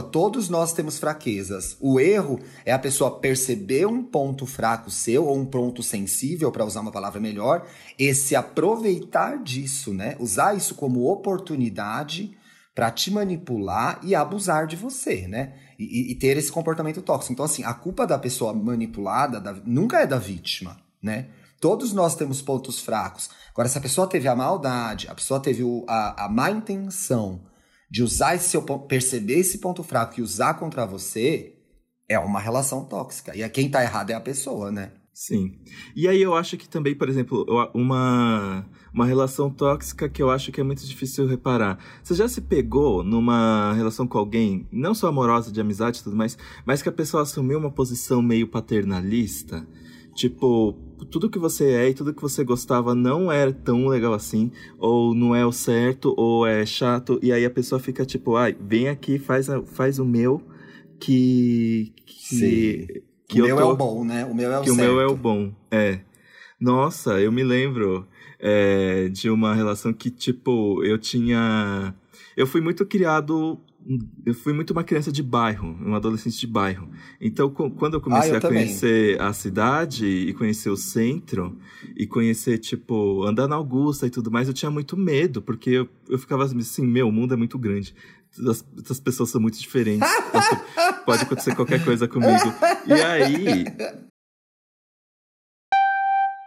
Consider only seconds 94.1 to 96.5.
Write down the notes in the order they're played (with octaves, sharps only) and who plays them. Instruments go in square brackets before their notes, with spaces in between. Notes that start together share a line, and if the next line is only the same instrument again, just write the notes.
[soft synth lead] G5